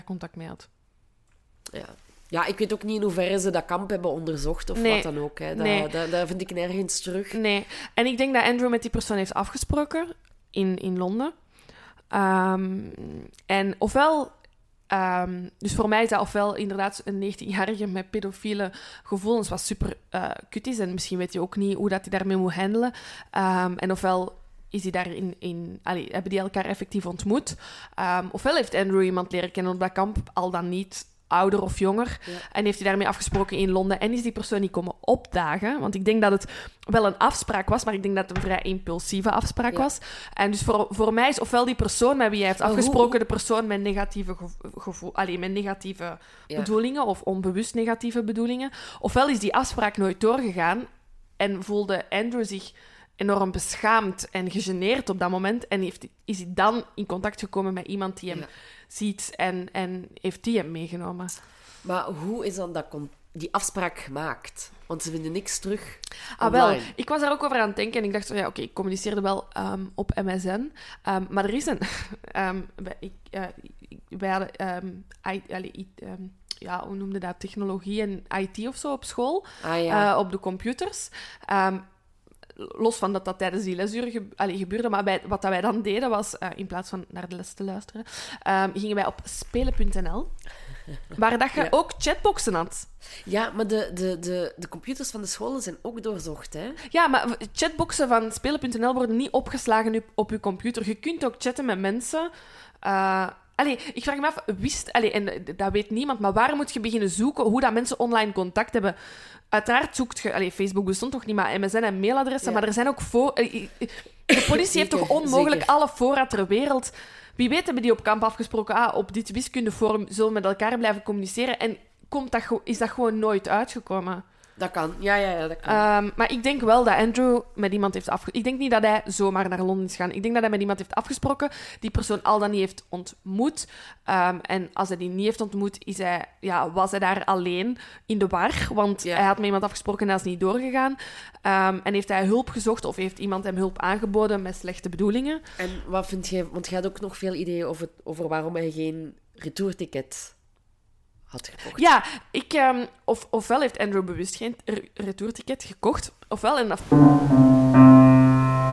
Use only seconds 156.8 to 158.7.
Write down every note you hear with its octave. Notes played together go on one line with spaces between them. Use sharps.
D3
C#3
C3
C3